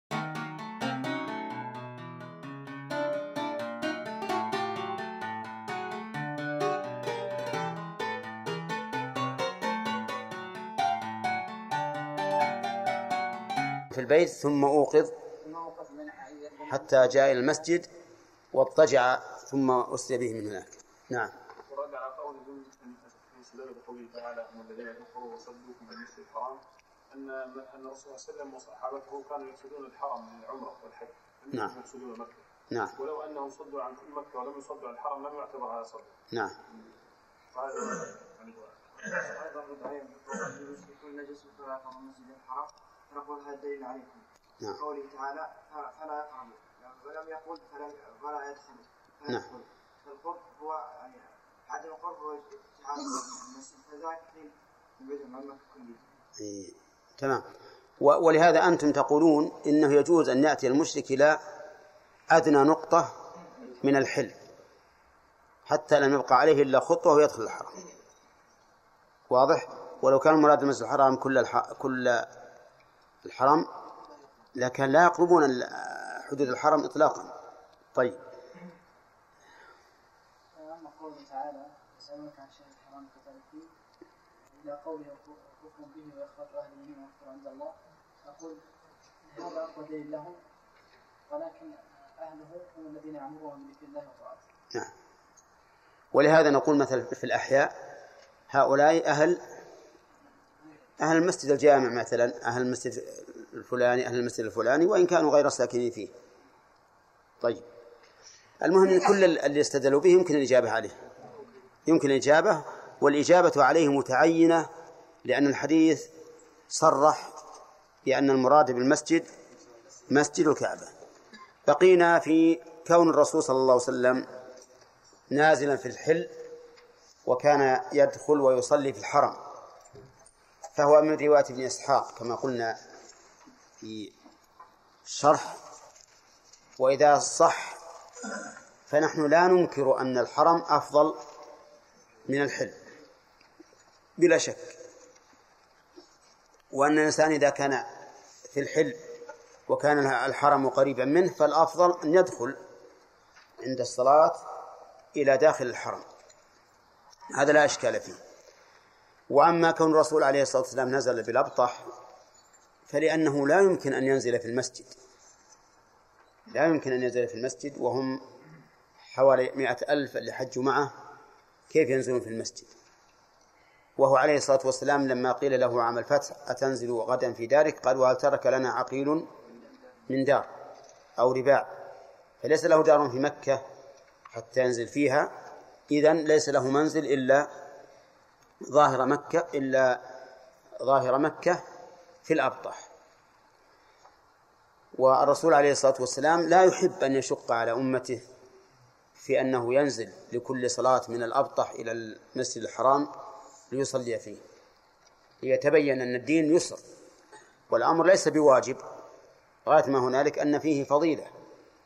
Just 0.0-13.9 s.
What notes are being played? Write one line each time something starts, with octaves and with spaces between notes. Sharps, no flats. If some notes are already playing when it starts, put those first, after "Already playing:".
D#3 A3 B3
F#3 A#3
A3
C3 A#3 C4
F#3 C#4 D#4
A3
B2
B2
E3
G#3
C#3
C#3
F3 D4 E4
G#3
A#2 D4 E4
A#2
F#3 D#4 F4
A3
G4
A2 E4 F#4
A2 F4 G4
F#3
A3
A2
A2
F#3 F#4 G#4
A3
D3
D3
G3 F#4 G#4
B2
B4
G3 G#4 A#4
B2
B4
A#4
E3 G4 A4
G#3
A2 A4 B4
A2
E3 G#4 A#4
A3 A4 B4
C3 A4 B4
C3 B4 C#5
F#3 A#4 C5
A3 A#4 C5
A2 B4 C#5
A2 B4 C#5
F#3
A3
A2 F5 G5
A2
F#3 F#5 G#5
A3
D3 G5 A5
D3
G3 G5 A5
A5
A#2 F#5 G#5
G3 F5 G5
A#2 E5 F#5
F#3 F#5 G#5
A3
G5
C#3 F#5 G#5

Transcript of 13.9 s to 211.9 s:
في البيت ثم أوقظ. من حتى جاء إلى المسجد واضطجع ثم أسري به من هناك. نعم. ورد على في بقوله تعالى هم الذين كفروا وصدوكم عن المسجد الحرام أن أن الرسول صلى الله عليه وسلم وصحابته كانوا يقصدون الحرم من العمرة والحج. نعم. يقصدون مكة. نعم. ولو أنهم صدوا عن كل مكة ولم يصدوا عن الحرم لم يعتبر هذا صد نعم. وهذا يعني أيضا رد عليهم المشركون نجس يقربوا المسجد الحرام. فنقول هذا دليل عليكم. نعم. قوله تعالى فلا يقربوا ولم يقل فلا ولا يدخلوا فلا نعم. يدخلوا فالقرب هو يعني عدم القرب هو اتحاد المسجد فذاك يبعدهم عن كلها إيه. تمام. ولهذا أنتم تقولون إنه يجوز أن يأتي المشرك إلى أدنى نقطة من الحل. حتى لم يبقى عليه إلا خطوة ويدخل الحرم. واضح؟ ولو كان مراد المسجد الحرام كل الح... كل الحرم لكن لا يقربون حدود الحرم إطلاقا. طيب. اما قوله تعالى يسألونك عن الشهر الحرام قتال فيه إلى قوله كفر به واخراج اهله منه وأكثر عند الله. أقول هذا اقوى دليل لهم ولكن أهله هم الذين يامرون بذكر الله وطاعته. نعم. ولهذا نقول مثلا في الأحياء هؤلاء أهل أهل المسجد الجامع مثلا أهل المسجد الفلاني أهل المسجد الفلاني وإن كانوا غير ساكنين فيه. طيب. المهم أن كل اللي استدلوا به يمكن الإجابة عليه. يمكن الإجابة والإجابة عليه متعينة لأن الحديث صرح بأن المراد بالمسجد مسجد الكعبة. بقينا في كون الرسول صلى الله عليه وسلم نازلا في الحل وكان يدخل ويصلي في الحرم. فهو من رواية ابن إسحاق كما قلنا في الشرح وإذا صح فنحن لا ننكر أن الحرم أفضل من الحل بلا شك. وأن الإنسان إذا كان في الحل وكان الحرم قريبا منه فالأفضل أن يدخل عند الصلاة إلى داخل الحرم. هذا لا إشكال فيه. وأما كون الرسول عليه الصلاة والسلام نزل بالأبطح فلأنه لا يمكن أن ينزل في المسجد. لا يمكن أن ينزل في المسجد وهم حوالي مئة ألف اللي حجوا معه. كيف ينزلون في المسجد؟ وهو عليه الصلاة والسلام لما قيل له عام الفتح أتنزل غدا في دارك؟ قال وهل ترك لنا عقيل من دار أو رباع؟ فليس له دار في مكة حتى ينزل فيها. إذن ليس له منزل إلا ظاهر مكة إلا ظاهر مكة في الأبطح. والرسول عليه الصلاة والسلام لا يحب أن يشق على أمته في أنه ينزل لكل صلاة من الأبطح إلى المسجد الحرام ليصلي فيه. ليتبين أن الدين يسر والأمر ليس بواجب غاية ما هنالك أن فيه فضيلة.